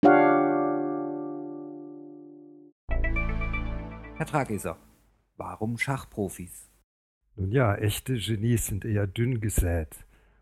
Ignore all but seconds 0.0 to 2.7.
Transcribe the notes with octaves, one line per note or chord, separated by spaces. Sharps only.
D4 F4 G4 C#5 F5 F#5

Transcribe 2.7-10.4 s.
Herr Trageser, warum Schachprofis? Nun ja, echte Genies sind eher dünn gesät